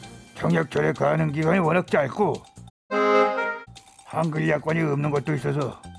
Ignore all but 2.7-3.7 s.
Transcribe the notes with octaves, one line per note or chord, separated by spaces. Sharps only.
G#3 C4 G#4 C5
C5
A#4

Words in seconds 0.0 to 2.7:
청약철에 가는 기간이 워낙 짧고